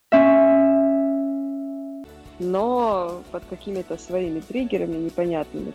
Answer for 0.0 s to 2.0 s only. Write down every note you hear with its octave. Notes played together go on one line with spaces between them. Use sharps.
C#4 E5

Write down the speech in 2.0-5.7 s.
Но под какими-то своими триггерами непонятными.